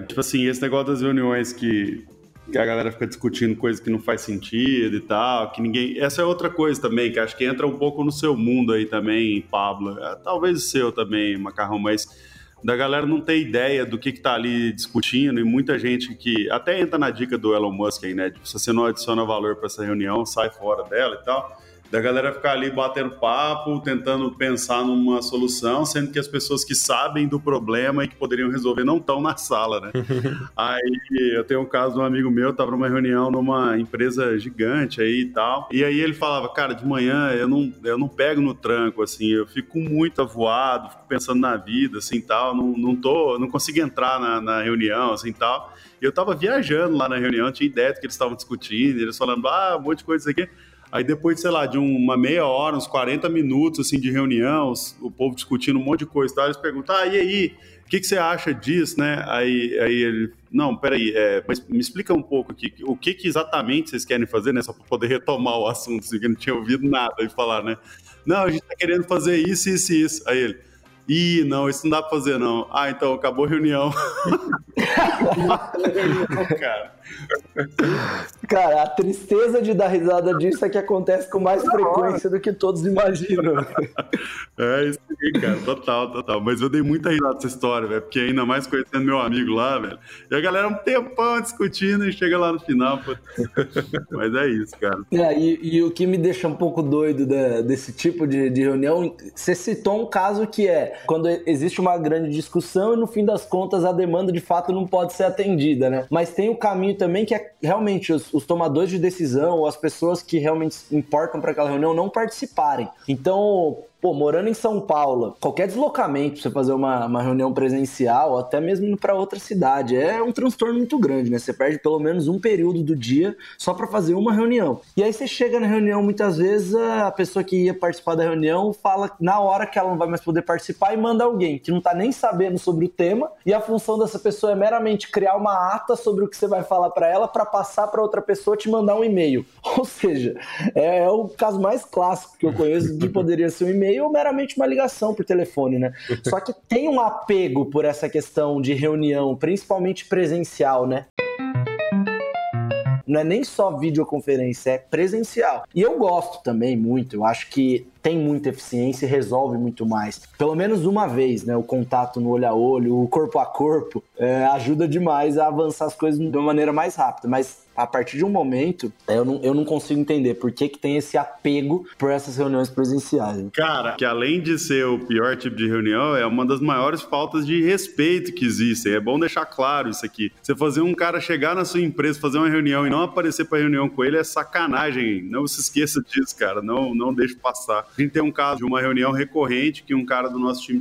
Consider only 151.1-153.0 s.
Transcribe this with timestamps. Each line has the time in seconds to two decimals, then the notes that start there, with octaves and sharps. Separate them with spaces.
151.19 B4
151.39 C4
151.55 B2
151.67 A4
151.79 D#5
151.92 G3
152.07 A4
152.20 C#5
152.34 F5
152.53 A#2
152.71 C#5
152.85 C3